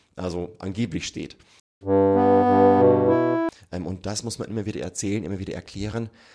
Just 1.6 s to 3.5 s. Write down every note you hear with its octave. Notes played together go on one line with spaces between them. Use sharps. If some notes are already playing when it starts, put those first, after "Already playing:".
G2
B3
G2
B2
E4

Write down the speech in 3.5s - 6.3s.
Ähm, Und das muss man immer wieder erzählen, immer wieder erklären,